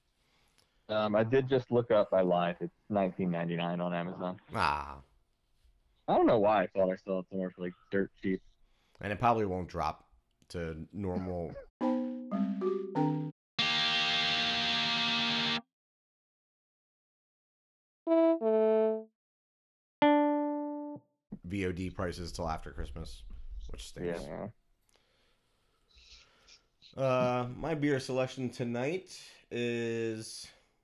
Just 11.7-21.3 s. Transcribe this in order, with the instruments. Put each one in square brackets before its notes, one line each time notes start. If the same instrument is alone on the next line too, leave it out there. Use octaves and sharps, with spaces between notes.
[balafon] B3 D#4 C5 G5 A5
G3 G#3 C4
F#4 G4
D#3 C4 D4 A4 G5 A#5
[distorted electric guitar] A#3 G4
[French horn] E4
A3
[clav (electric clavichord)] D4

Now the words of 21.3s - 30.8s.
VOD prices till after Christmas, which stinks. Yeah. Uh, my beer selection tonight is